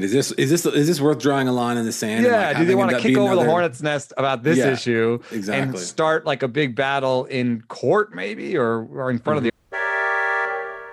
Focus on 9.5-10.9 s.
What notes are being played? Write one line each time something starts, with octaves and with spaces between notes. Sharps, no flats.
G4 A#4 C#5 D5 E5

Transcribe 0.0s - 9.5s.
Is this is this is this worth drawing a line in the sand? Yeah, like, do they want to kick over the hornet's nest about this Yeah, issue Exactly. and start like a big battle in court, maybe, or or in front of the